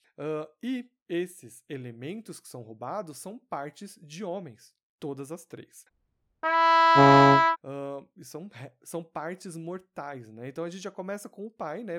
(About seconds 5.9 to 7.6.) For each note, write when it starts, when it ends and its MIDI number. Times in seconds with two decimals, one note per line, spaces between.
6.45 7.53 64
6.97 7.33 49